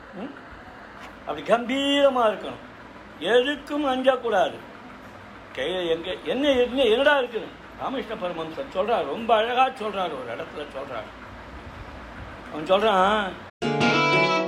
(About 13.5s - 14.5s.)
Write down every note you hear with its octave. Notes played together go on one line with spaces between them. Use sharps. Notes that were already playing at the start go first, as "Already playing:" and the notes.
D3 G#3 A#3
G#3 A#3 B3 A#4 F5
E4
E3 F#3